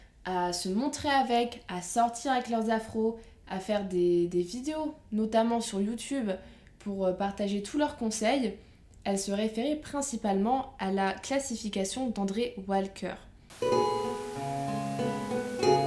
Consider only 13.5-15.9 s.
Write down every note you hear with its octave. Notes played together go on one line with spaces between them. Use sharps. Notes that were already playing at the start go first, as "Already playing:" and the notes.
B4
B3 G#4
B3
C#3
G#3
B3
B3
F#4
C#3 G#4